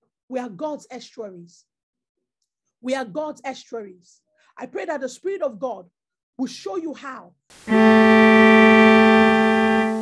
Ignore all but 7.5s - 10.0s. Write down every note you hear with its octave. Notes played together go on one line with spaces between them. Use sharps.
A3 G4